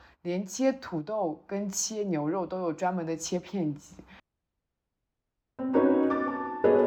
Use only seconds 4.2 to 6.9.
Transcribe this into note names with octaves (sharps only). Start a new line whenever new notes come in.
C4
C#4 D#4 F#4 B4 C#5
D6 A6
A5
F#4 G#4 A4 B4 C#5 D#5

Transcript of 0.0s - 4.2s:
连切土豆跟切牛肉都有专门的切片机。